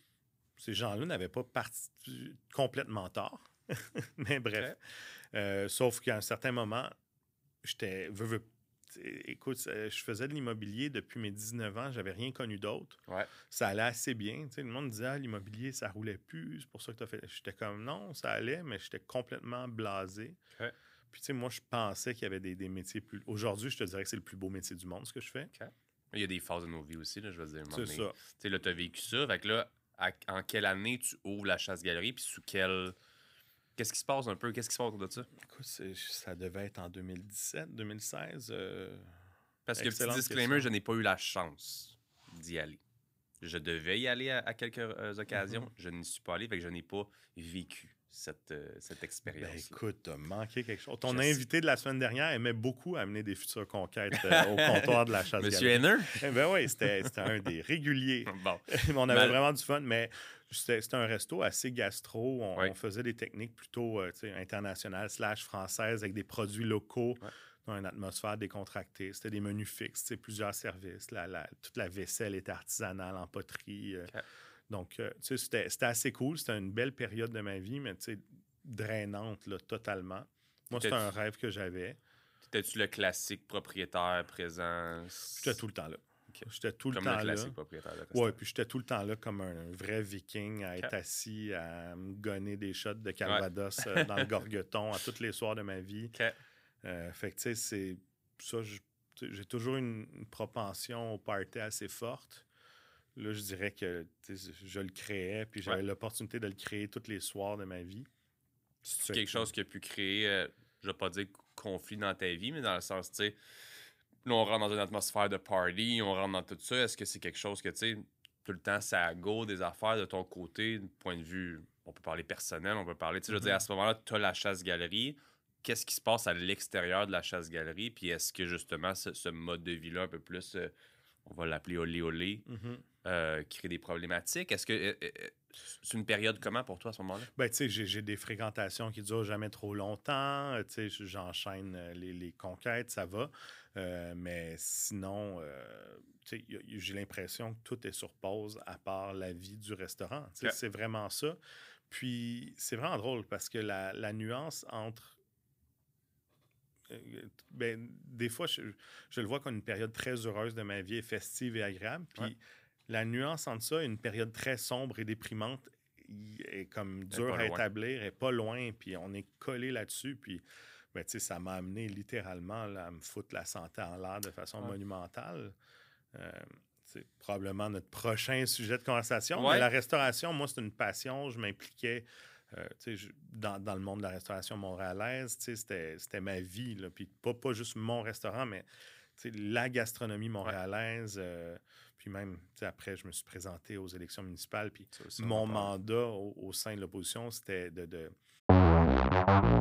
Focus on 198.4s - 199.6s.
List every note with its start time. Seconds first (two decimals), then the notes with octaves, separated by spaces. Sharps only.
198.49 F#2
198.65 E2
198.87 C2
199.11 F#2
199.27 G2
199.43 A#1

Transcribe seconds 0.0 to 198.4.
Ces gens-là n'avaient pas parti- complètement tort. Mais bref. Euh, sauf qu'à un certain moment, j'étais. veux, veux- t'sais, Écoute, euh, je faisais de l'immobilier depuis mes 19 ans, j'avais rien connu d'autre. Ouais. Ça allait assez bien. t'sais, Le monde disait, ah, l'immobilier, ça roulait plus, c'est pour ça que tu as fait. J'étais comme, non, ça allait, mais j'étais complètement blasé. Puis, tu sais, moi, je pensais qu'il y avait des, des métiers plus. Aujourd'hui, je te dirais que c'est le plus beau métier du monde, ce que je fais. Il y a des phases de nos vies aussi, là, je veux dire. C'est ça. Tu sais, là, tu as vécu ça. Fait que là, à- en quelle année tu ouvres la chasse-galerie? Puis sous quelle. Qu'est-ce qui se passe un peu? Qu'est-ce qui se passe autour de ça? Écoute, ça devait être en 2017, 2016. euh, Parce que, petit disclaimer, question. je n'ai pas eu la chance d'y aller. Je devais y aller à, à quelques euh, occasions. Mm-hmm. Je n'y suis pas allé, fait que je n'ai pas vécu cette, euh, Ben expérience. écoute, t'as manqué quelque chose. Ton Je sais. invité de la semaine dernière aimait beaucoup amener des futures conquêtes euh, au comptoir de la chasse Monsieur Henner? Ben oui, c'était un des réguliers. Bon. on avait vraiment du fun, mais c'était un resto assez gastro. On, on faisait des techniques plutôt euh, internationales slash françaises avec des produits locaux Ouais. dans une atmosphère décontractée. C'était des menus fixes, plusieurs services. La- la- toute la vaisselle était artisanale en poterie. Donc, euh, tu sais, c'était assez cool. C'était une belle période de ma vie, mais tu sais, drainante là, totalement. Moi, c'était un rêve que j'avais. T'étais-tu le classique propriétaire présent? J'étais tout le temps là. J'étais tout le temps le là. classique propriétaire de Ouais, puis j'étais tout le temps là comme un, un vrai viking à être assis, à me gonner des shots de Calvados euh, dans le gorgeton à tous les soirs de ma vie. OK. Euh, fait que, tu sais, c'est ça, j'ai toujours une, une propension au party assez forte. Là, je dirais que je le créais, puis j'avais Ouais. l'opportunité de le créer tous les soirs de ma vie. C'est quelque que- chose qui a pu créer, euh, je vais pas dire conflit dans ta vie, mais dans le sens, tu sais, là, on rentre dans une atmosphère de party, on rentre dans tout ça. Est-ce que c'est quelque chose que, tu sais, tout le temps, ça go des affaires de ton côté, du point de vue, on peut parler personnel, on peut parler, tu sais, je veux dire, à ce moment-là, tu as la chasse-galerie. Qu'est-ce qui se passe à l'extérieur de la chasse-galerie? Puis est-ce que, justement, ce, ce mode de vie-là, un peu plus, euh, on va l'appeler olé olé, euh, crée des problématiques? Est-ce que euh, euh, c'est une période comment pour toi à ce moment-là? Ben, tu sais, j'ai, des fréquentations qui durent jamais trop longtemps. Tu sais, j'enchaîne les, les conquêtes, ça va. Euh, mais sinon, tu sais, j'ai l'impression que tout est sur pause à part la vie du restaurant. C'est vraiment ça. Puis, c'est vraiment drôle parce que la, la nuance entre. Euh, ben, des fois, je, je le vois comme une période très heureuse de ma vie festive et agréable. Puis, Ouais. la nuance entre ça et une période très sombre et déprimante est comme dur pas à établir, est pas loin, puis on est collé là-dessus, puis ben, ça m'a amené littéralement là, à me foutre la santé en l'air de façon Ouais. monumentale. Euh, c'est probablement notre prochain sujet de conversation. Ouais. Mais la restauration, moi, c'est une passion. Je m'impliquais euh, dans, dans, le monde de la restauration montréalaise, c'était ma vie. Là, puis pas, pas juste mon restaurant, mais la gastronomie montréalaise. Euh, puis même, après, je me suis présenté aux élections municipales. Puis mon mandat au, sein de l'opposition, c'était de,